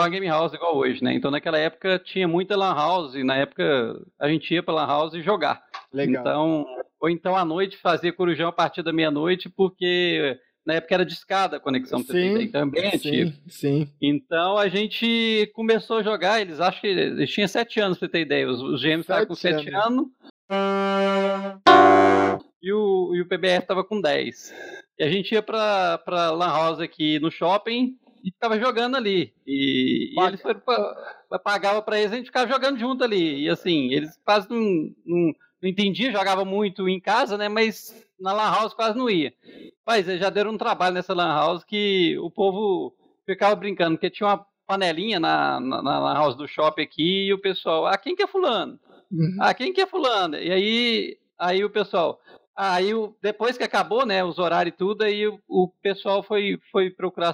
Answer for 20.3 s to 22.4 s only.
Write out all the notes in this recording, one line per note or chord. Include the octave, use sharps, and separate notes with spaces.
G3
G2 F4 F#4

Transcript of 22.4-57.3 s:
e, o, e o PBF estava com 10. E a gente ia pra, pra Lan House aqui no shopping e ficava jogando ali. E, e eles foram pra, pagava pra eles, a gente ficava jogando junto ali. E assim, eles quase não, não, entendiam, jogava muito em casa, né? Mas na Lan House quase não ia. Mas já deram um trabalho nessa Lan House que o povo ficava brincando, porque tinha uma panelinha na, na, na House do shopping aqui e o pessoal, ah, quem que é fulano? Uhum. Ah, quem que é fulano? E aí, aí o pessoal, Aí, depois que acabou, né, os horários e tudo, aí o, o pessoal foi, foi procurar